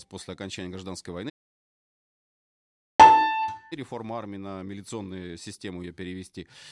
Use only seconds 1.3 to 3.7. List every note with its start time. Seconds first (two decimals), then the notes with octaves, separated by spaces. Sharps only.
3.00 A5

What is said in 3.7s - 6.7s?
реформа армии на милиционную систему ее перевести